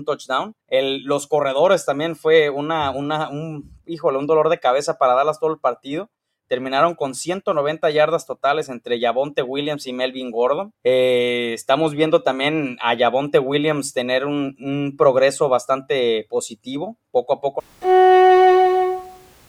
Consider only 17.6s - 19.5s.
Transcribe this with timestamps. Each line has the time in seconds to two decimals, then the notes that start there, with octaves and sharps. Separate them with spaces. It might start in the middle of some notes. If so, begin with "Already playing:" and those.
17.85 F#4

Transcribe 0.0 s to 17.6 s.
touchdown. El, los corredores también fue una, una, un, híjole, un dolor de cabeza para darlas todo el partido. Terminaron con 190 yardas totales entre Yavonte Williams y Melvin Gordon. Eh, estamos viendo también a Yavonte Williams tener un, progreso bastante positivo poco a poco